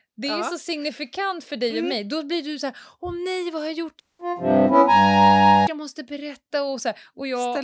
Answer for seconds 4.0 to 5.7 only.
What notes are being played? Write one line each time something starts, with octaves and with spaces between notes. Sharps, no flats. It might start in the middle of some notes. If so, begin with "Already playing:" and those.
F4
G2 C3 F3
B3 C#4 E4
G2 G#5 A#5